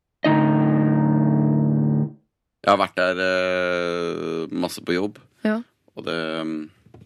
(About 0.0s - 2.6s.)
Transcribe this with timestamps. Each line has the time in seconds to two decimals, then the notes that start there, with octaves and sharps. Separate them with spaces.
0.25 A2 D3 D#4 D#5